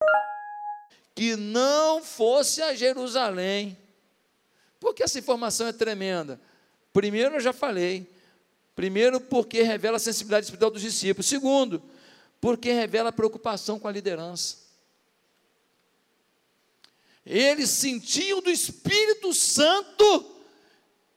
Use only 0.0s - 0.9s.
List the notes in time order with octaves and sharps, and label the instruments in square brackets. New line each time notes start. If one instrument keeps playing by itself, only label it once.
[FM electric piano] D#5
F6
G#5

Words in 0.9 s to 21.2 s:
que não fosse a Jerusalém. Porque essa informação é tremenda. Primeiro, eu já falei, Primeiro, porque revela a sensibilidade espiritual dos discípulos. Segundo, porque revela preocupação com a liderança. Eles sentiam do Espírito Santo